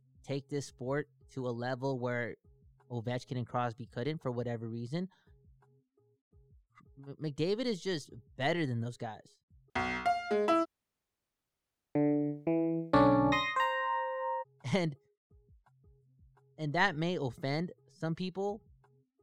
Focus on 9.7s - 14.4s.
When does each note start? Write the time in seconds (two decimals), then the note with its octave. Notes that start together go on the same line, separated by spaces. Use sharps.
9.75 B1
10.06 F5
10.31 G#3
10.48 E4
11.95 D3
12.47 E3
12.93 B1 D3 C#4 D4 D5
13.32 C6 D#6 A#6
13.56 C5 A#5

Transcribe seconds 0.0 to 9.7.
take this sport to a level where Ovechkin and Crosby couldn't for whatever reason. McDavid is just better than those guys.